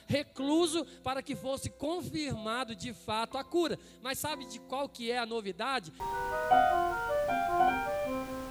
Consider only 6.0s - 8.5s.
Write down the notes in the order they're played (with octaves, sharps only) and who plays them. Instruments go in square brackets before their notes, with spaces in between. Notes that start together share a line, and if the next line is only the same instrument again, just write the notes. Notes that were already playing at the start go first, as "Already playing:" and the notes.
Already playing: [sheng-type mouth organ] G4 [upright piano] A#5
[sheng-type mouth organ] B4
D#5
[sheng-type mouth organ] F5 [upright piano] F#5
[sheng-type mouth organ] F4
A#4
D5
[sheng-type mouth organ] F5 [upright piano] G5
[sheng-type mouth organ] F4
[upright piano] F#5
[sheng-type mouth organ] A#4 [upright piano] G5
[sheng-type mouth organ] D5
C4
C4